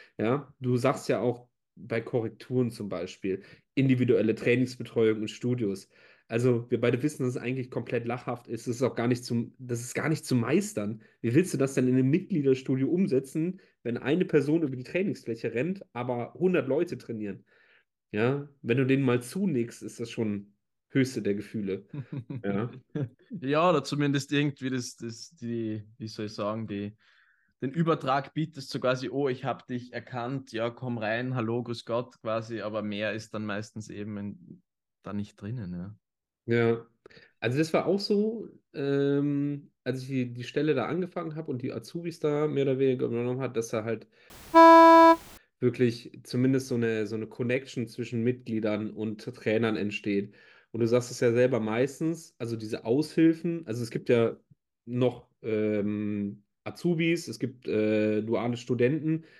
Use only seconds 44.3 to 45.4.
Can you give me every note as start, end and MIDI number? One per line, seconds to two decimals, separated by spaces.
44.55 45.12 64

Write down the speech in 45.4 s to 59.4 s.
wirklich zumindest so eine, so eine Connection zwischen Mitgliedern und Trainern entsteht. Und du sagst es ja selber meistens, also diese Aushilfen, also es gibt ja noch ähm, Azubis, es gibt äh, duale Studenten,